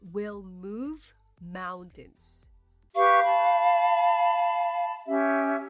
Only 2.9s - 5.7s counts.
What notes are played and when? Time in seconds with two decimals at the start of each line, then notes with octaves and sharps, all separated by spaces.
2.95 G4 B4 F5 C#6
3.23 A5 B5
5.06 C#4 G4 E5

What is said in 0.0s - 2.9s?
will move mountains.